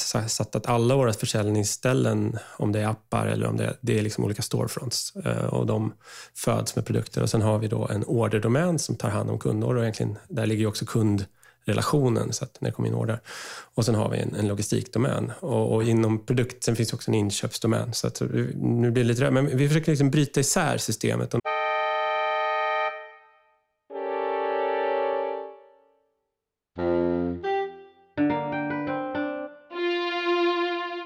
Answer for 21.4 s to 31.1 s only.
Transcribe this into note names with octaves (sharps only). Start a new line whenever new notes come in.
A4 D#5 G5
C#4 G4 A4 A#4 C#5 D5
F2
G4
D3
A#3
G5
B4
C4
D4
F4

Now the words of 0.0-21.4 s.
satt att alla våra försäljningsställen, om det är appar eller om det är, det är liksom olika storefronts, eh, och de föds med produkter. Och Sen har vi då en orderdomän som tar hand om kundorder. Och egentligen, där ligger ju också relationen, så att när det kommer in order. Och sen har vi en, en logistikdomän. Och, och inom produkten finns också en inköpsdomän. Så att, nu blir det lite rör, men vi försöker liksom bryta isär systemet och